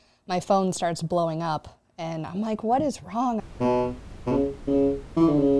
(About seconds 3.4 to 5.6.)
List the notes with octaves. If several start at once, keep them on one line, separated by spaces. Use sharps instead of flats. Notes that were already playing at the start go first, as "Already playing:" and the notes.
B2
B2
C#3
C#3
E3
D3
C#3